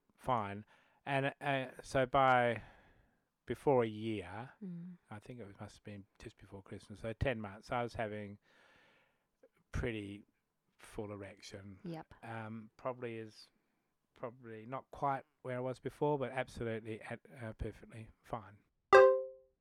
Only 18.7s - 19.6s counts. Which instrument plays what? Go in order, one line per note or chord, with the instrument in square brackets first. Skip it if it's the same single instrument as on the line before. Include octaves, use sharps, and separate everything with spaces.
[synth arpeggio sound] G4 C5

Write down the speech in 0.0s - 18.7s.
fine, and uh, so by before a year, Mm. I think it was, must have been just before Christmas. So ten months, I was having pretty full erection. Yep. Um, probably is probably not quite where I was before, but absolutely at, uh, perfectly fine.